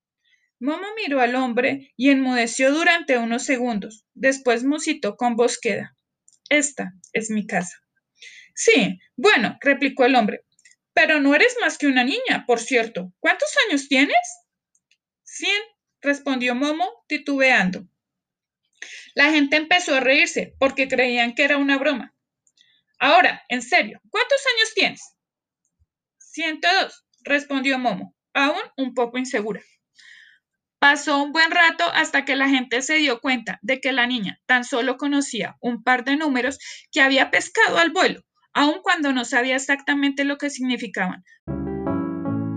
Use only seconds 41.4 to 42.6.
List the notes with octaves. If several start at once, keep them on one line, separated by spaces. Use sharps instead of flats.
D2 C#3 G3 C#4 E4
G4
G2 F3 C#4 E4
A2 E3 A3 C#4